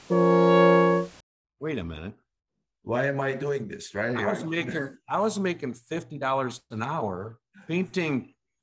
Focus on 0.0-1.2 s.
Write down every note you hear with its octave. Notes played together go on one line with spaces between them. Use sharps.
F3 C#4 A#4 C#5